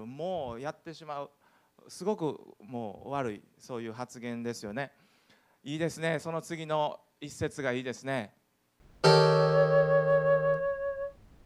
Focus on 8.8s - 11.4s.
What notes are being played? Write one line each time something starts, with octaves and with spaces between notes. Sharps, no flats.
D#3 G4 A4 C#5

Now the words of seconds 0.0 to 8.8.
もうやってしまう。すごくもう悪いそういう発言ですよね。いいですね。その次の一節がいいですね。